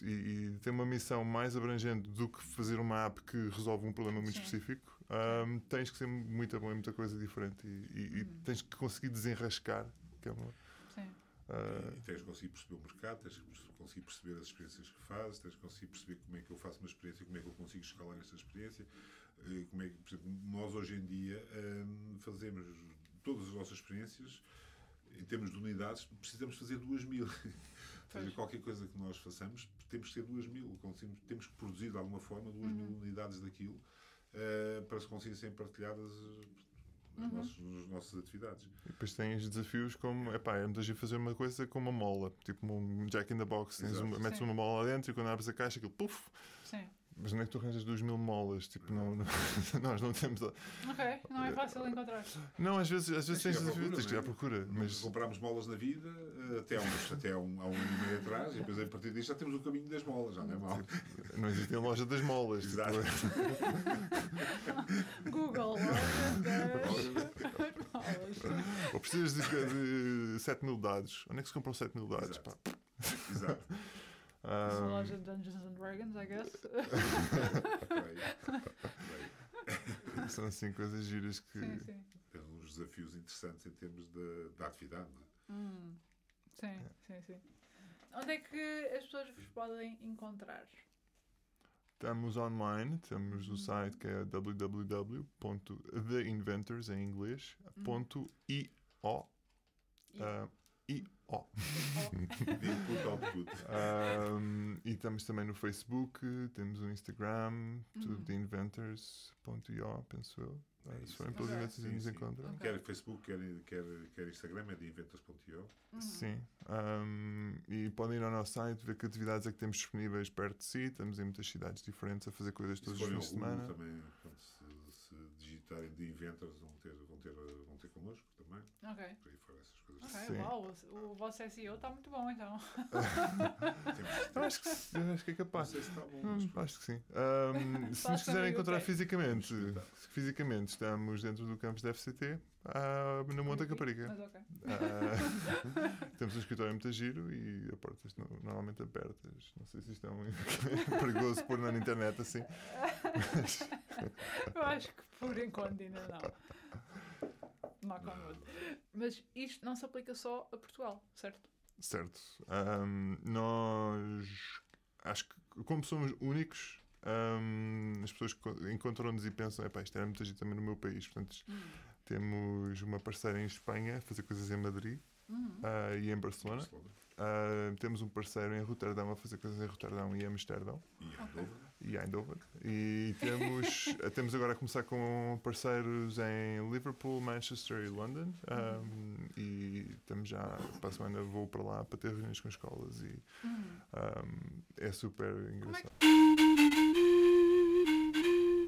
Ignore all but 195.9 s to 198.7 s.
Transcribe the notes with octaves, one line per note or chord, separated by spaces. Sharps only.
D#4
D#4
D4
D4
D#4
F4
D#4
D#4
F4